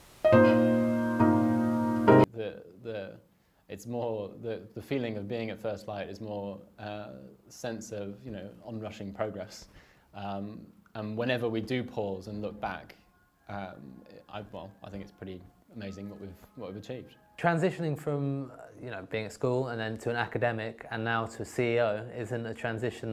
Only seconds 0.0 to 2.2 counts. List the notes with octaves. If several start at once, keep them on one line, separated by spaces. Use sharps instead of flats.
D#5
A#2 A#3 D#4 C5
A#2 A#3 D#4
C3 G#3 C4 D#4 A#4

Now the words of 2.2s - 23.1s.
the, the, it's more, the, the feeling of being at first light is more uh, sense of, you know, onrushing progress. Um, and whenever we do pause and look back, um, I, well, I think it's pretty amazing what we've, what we've achieved. Transitioning from you know being at school and then to an academic and now to a CEO isn't a transition